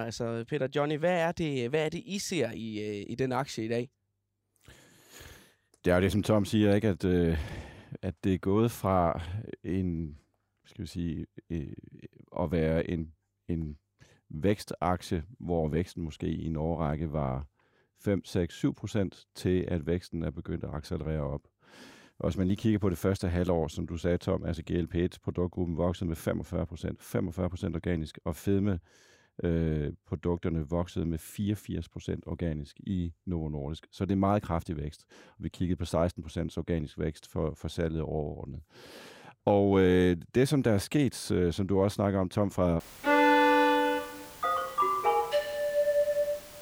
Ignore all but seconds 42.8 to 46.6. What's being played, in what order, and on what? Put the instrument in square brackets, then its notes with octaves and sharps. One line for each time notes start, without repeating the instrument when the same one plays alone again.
[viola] D4 B4
[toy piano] C5 F5 D#6
C5 C#6
F#4 B5 D6
G#4 A#4 E5 G#5 B5 C#6
[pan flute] D5